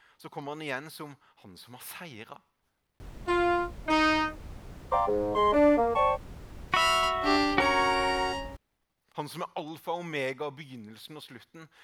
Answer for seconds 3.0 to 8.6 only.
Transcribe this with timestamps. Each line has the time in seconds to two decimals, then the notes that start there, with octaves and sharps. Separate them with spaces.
3.28 F4
3.88 D#4
4.92 D5 F5 G5 A#5 C6 D6
5.08 G#2
5.35 G#3 C6
5.53 D4
5.78 A#3
5.95 C5 D5 G5 A5 C#6
6.74 F#4 E5 B5 F6
7.23 D4 G4
7.58 C#4 F#4 A#4 C#5 A#5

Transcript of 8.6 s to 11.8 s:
Han som er alfa og omega, begynnelsen og slutten.